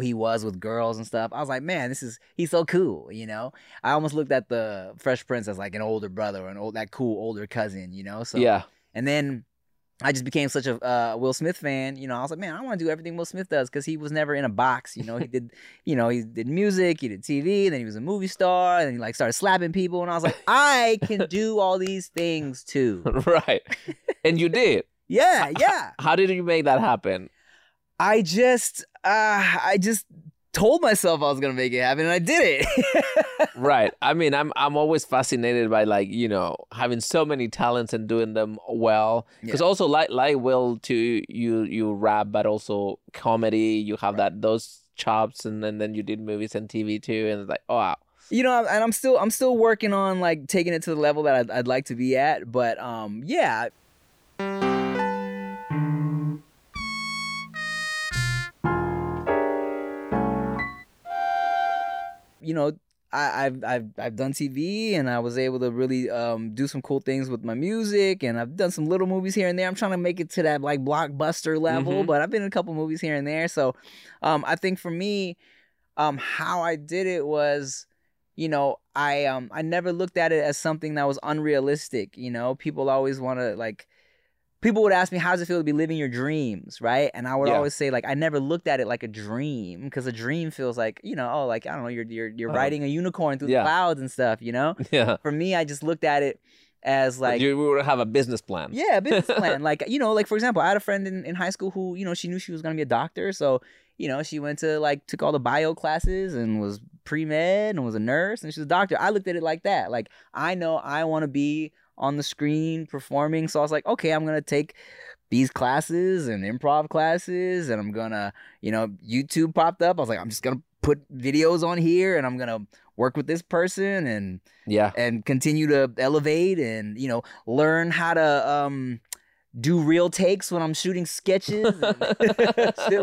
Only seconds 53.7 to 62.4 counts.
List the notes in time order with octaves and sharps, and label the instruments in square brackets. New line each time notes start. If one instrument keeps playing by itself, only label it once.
[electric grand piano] G3
[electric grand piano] C2 C4 G4 [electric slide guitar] G3
[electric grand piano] B4 A5
[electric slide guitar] D3 D#3
[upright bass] E3 A3 [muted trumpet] C#6
[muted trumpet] D#5
[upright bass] E1 B2 [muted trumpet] F4
[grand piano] E1 F4 G#5 C6 F6
D4 G4 G#4 A#4 C#5 E5
C2 A3 C#4 G#5
C#6 B6
[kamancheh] F5 G5